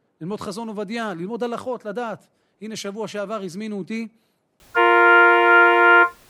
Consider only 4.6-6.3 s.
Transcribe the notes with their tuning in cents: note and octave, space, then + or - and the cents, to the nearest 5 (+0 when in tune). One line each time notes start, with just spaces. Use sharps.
F4 +0 A#4 +0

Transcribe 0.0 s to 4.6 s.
ללמוד חזון עובדיה, ללמוד הלכות, לדעת. הנה שבוע שעבר הזמינו אותי